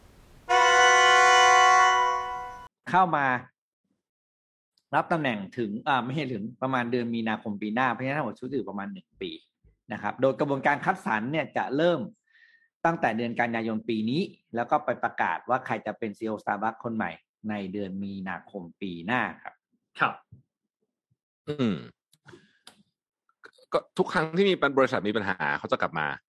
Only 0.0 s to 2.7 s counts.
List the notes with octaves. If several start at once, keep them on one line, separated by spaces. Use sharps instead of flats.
F4 F#4 B4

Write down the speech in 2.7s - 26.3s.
เข้ามารับตำแหน่งถึงอ่าไม่ใช่ถึงประมาณเดือนมีนาคมปีหน้าเพราะฉะนั้นทั้งหมดชุดอยู่ประมาณหนึ่งปีนะครับ โดยกระบวนการคัดสรรเนี่ยจะเริ่มตั้งแต่เดือนกันยายนปีนี้ แล้วก็ไปประกาศว่าใครจะเป็นซีอ Starbucks คนใหม่ ในเดือนมีนาคมปีหน้าครับครับอืมก็ทุกครั้งที่มีบริษัทมีปัญหาเขาจะกลับมา